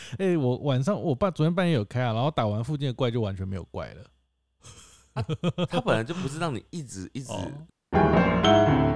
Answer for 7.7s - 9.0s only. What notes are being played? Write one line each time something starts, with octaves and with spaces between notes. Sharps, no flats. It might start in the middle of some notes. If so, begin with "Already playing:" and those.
D1 D#2 E3 G3 G#4 G5
A#1 F#2 A#3 C5
G#2 E4 E5 F#5 E6 G7
D2 A2 C3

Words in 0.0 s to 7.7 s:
哎、我晚上我爸昨天半夜有开啊，然后打完附近的怪就完全没有怪了。他本来就不是让你一直一直哦